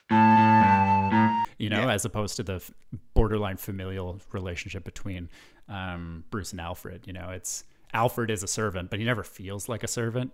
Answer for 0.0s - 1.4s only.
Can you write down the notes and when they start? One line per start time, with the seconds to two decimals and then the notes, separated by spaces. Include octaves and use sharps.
0.11 A2 A5
0.37 A2
0.61 G2
1.12 A2 A#5